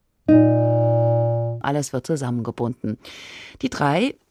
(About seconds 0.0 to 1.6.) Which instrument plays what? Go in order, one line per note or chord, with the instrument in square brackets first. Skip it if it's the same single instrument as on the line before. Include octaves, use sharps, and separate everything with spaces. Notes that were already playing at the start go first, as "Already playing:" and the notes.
[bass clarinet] A#2 [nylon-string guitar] D#4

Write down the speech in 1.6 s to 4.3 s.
Alles wird zusammengebunden. Die Drei